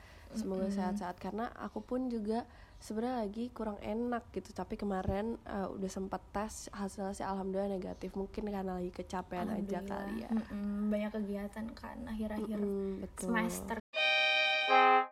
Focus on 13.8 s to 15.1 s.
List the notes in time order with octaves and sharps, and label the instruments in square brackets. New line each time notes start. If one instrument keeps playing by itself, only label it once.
[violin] D#5 G5
[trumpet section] C4 G#4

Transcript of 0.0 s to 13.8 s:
Semoga sehat-sehat karena aku pun juga sebenarnya lagi kurang enak gitu. Tapi kemarin eh, udah sempat tes hasilnya sih alhamdulillah negatif. Mungkin karena lagi kecapean aja kali ya. Mm-mm, banyak kegiatan kan akhir-akhir Mm, betul. semester